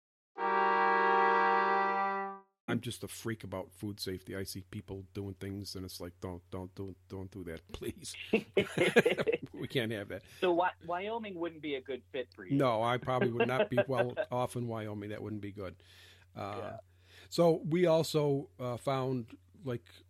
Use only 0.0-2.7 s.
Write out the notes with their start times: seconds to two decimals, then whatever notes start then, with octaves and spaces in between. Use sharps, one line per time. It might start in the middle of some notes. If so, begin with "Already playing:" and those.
0.39 G3 E4 F#4 G4 A#4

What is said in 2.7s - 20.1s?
I'm just a freak about food safety. I see people doing things, and it's like, don't, don't, don't, don't do that, please. we can't have that. So Wyoming wouldn't be a good fit for you. No, I probably would not be well off in Wyoming. That wouldn't be good. Uh, yeah. So we also uh, found, like